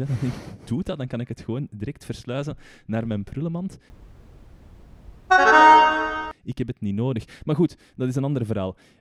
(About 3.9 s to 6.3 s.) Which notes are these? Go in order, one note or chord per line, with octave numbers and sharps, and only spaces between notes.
F#4
C#4
A3
D#4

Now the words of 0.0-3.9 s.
Hè. Dan denk ik, doe dat, dan kan ik het gewoon direct versluizen naar mijn prullenmand.